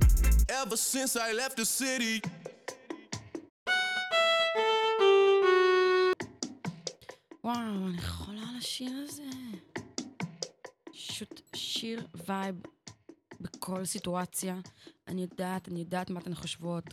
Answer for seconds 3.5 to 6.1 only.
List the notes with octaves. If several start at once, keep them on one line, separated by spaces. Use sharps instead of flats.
F#5
E5
A4
G4
F#4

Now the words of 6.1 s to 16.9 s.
וואו, אני חולה על השיר הזה. פשוט שיר וייב בכל סיטואציה. אני יודעת, אני יודעת מה אתן חושבות.